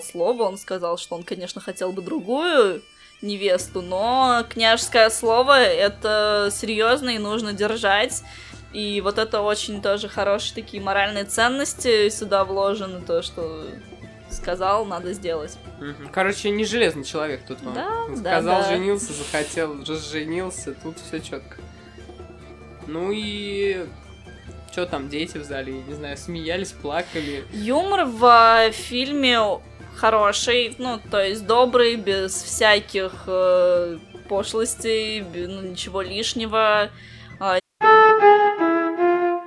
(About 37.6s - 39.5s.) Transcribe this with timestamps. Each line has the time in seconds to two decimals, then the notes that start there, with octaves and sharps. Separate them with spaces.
37.83 A4
38.21 G#4
38.60 E4
38.98 F4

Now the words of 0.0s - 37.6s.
слова, он сказал, что он, конечно, хотел бы другую невесту, но княжеское слово— это серьезно и нужно держать. И вот это очень тоже хорошие такие моральные ценности сюда вложены, то, что сказал, надо сделать. Короче, не железный человек тут вам. Да, да, Сказал, да. женился, захотел, разженился, тут все четко. Ну и что там, дети в зале, не знаю, смеялись, плакали. Юмор в э, фильме хороший, ну, то есть добрый, без всяких э, пошлостей, ну, ничего лишнего, э,